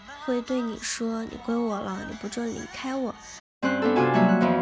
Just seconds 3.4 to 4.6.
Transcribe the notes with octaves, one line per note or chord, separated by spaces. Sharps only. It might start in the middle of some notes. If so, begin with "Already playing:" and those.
G2 C4 C#4 C5 F#6
B3 D4 A4
C3 D4 F4 F#4 G#5 A5
F#3 G3 A#3 C#5 E5
F#6
F2 E3 F3 B3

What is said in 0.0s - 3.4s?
会对你说：“你归我了，你不准离开我。”